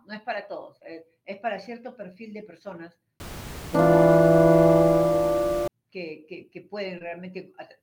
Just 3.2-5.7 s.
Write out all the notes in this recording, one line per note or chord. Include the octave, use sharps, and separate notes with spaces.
E3 D4 F4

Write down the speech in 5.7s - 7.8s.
que, pueden realmente